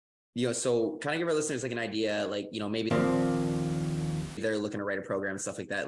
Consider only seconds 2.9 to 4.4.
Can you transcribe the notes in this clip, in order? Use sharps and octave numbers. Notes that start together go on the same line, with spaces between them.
D#2 A#2 F3 C4 D5 C6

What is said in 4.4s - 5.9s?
they're looking to write a program and stuff like that.